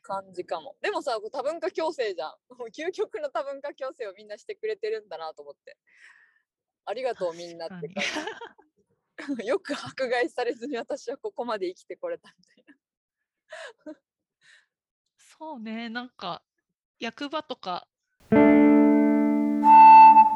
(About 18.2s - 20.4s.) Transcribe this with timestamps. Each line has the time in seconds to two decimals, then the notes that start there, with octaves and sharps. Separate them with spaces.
18.32 A3 D4
19.63 A5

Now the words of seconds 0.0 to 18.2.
感じかも。でもさ、多文化共生じゃん。究極の多文化共生をみんなしてくれてるんだなと思って。ありがとうみんなって感じ。よく迫害されずに私はここまで生きてこれたみたいな。そうね、なんか役場とか